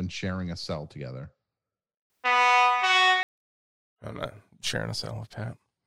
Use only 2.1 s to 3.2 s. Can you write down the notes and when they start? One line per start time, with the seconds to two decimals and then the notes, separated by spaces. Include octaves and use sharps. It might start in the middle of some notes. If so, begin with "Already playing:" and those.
2.25 B3
2.83 F#4